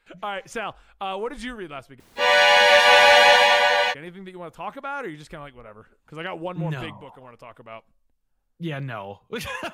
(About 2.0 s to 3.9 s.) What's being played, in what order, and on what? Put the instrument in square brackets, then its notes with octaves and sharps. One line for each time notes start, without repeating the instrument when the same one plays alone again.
[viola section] B4 D5 F#5 G#5 A#5